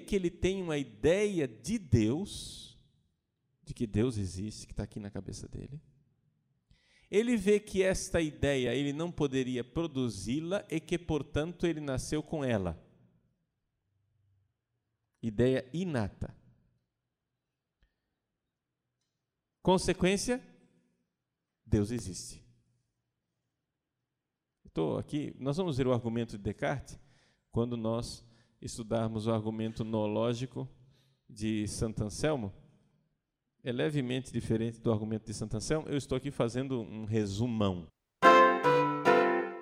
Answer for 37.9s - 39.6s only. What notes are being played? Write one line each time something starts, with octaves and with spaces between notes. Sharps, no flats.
G3 C4 F4 A4 C5
D3 B4
G3 C4 F4 A4 B4